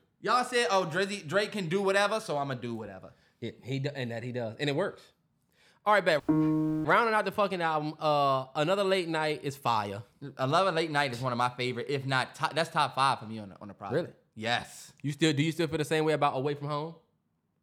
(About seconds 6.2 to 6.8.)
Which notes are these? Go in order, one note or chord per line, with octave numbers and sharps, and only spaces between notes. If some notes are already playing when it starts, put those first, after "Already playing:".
D#3